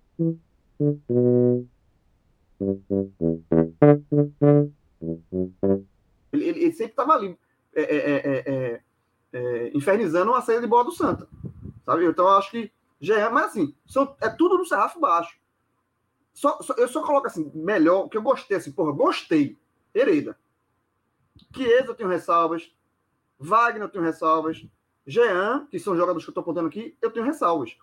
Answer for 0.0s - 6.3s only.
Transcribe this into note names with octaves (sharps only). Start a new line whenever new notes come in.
E3
D3
B2
G2
G2
E2
E2
D3
D3
D3
E2
F#2
G2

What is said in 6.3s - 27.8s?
Ele, ele, ele sempre estava ali é é, é, é, é, infernizando uma saída de bola do Santa. Sabe? Então eu acho que já é, mas assim, são, é tudo no sarrafo baixo. Só, só, eu só coloco assim, melhor, que eu gostei, assim, porra, gostei. Hereda. Chiesa eu tenho ressalvas. Wagner eu tenho ressalvas. Jean, que são jogadores que eu tô apontando aqui, eu tenho ressalvas.